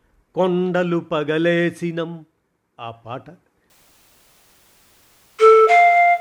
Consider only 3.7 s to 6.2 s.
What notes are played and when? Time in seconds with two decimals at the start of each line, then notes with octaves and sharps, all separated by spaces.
5.40 A4
5.68 F5